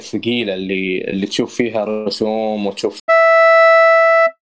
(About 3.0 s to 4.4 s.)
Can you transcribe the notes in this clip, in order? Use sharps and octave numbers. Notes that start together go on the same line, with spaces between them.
E5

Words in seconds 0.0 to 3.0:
الثقيله اللي اللي تشوف فيها رسوم وتشوف